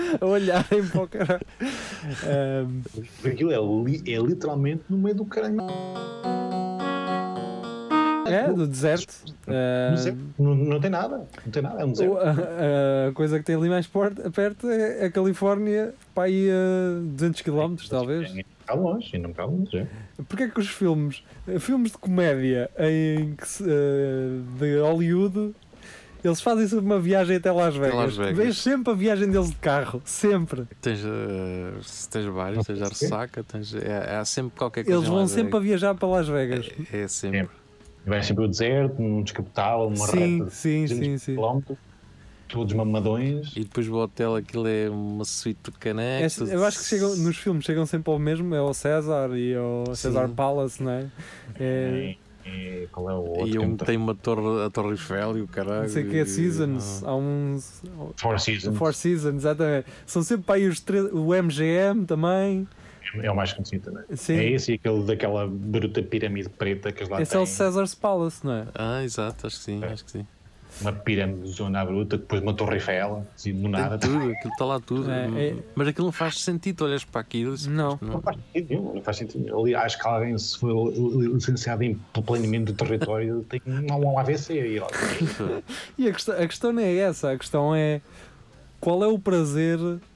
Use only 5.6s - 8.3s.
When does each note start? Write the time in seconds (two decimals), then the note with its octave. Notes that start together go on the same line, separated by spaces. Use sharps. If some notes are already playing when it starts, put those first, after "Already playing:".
Already playing: F#3
5.68 C#3
5.95 A#3
6.24 F#3 B3
6.51 F#3
6.80 A#3 C#4
7.07 F#3
7.36 A#2
7.63 A#3
7.91 A#3 D#4